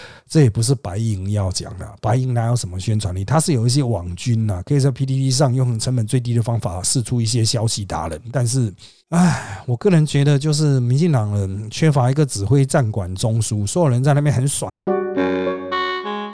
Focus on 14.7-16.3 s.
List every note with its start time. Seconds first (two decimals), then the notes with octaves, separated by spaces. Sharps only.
14.87 G3 F#4 D5
15.17 F#2 C#4
15.47 C#5
15.72 F#4
16.05 G#3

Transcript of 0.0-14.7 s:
这也不是白银要讲的，白银哪有什么宣传力？它是有一些网军呐，可以在 PPT 上用成本最低的方法试出一些消息达人。但是，唉，我个人觉得就是民进党人缺乏一个指挥战管中枢，所有人在那边很爽。